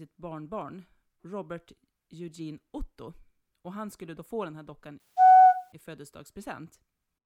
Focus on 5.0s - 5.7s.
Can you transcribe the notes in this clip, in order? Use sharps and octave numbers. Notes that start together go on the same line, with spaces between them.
F#5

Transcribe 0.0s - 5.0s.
sitt barnbarn, Robert Eugene Otto, och han skulle då få den här dockan